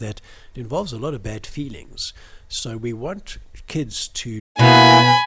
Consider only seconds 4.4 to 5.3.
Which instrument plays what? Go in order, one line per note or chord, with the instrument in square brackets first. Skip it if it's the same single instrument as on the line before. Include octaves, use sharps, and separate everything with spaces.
[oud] B2 [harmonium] A#3 B3 E4 [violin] G#5 B5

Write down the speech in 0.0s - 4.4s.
that it involves a lot of bad feelings. So we want kids to